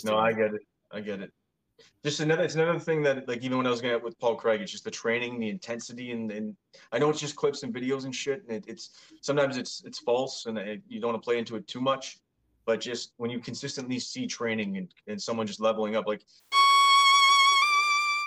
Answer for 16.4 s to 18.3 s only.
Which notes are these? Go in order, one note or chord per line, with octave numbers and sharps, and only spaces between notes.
C#6
D6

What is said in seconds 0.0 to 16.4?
No, I get it. I get it. Just another, it's another thing that, like, even when I was going with Paul Craig, it's just the training, the intensity, and, and I know it's just clips and videos and shit, and it, it's sometimes it's it's false, and it, you don't want to play into it too much. But just when you consistently see training and, and someone just leveling up, like